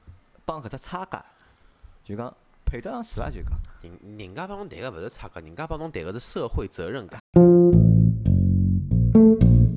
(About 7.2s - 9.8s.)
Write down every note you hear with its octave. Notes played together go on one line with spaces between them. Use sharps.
F3
A1
F#1
A#1
A3
A#1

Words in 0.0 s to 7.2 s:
帮搿只差价。就讲配得上去伐，就讲。人人家帮侬谈个勿是差价，人家帮侬谈个是社会责任感。